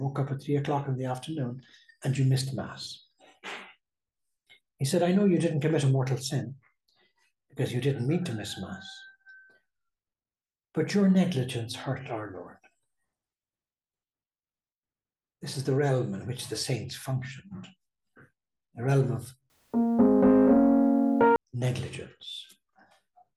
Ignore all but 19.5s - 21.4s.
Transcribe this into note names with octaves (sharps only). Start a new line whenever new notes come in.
A#3
G#3 C4
G#3 C4
A#3 C#4
A#4